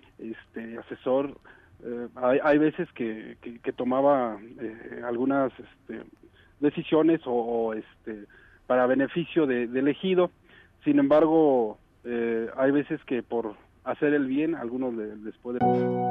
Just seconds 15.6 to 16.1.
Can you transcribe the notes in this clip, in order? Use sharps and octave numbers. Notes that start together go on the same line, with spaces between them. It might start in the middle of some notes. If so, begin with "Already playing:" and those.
B2 F#3 B3 F#5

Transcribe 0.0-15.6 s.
este, asesor, eh, hay, hay veces que, que, que tomaba algunas este, decisiones o, o, este, para beneficio de, del ejido, sin embargo, eh, hay veces que por hacer el bien, a algunos le- les puede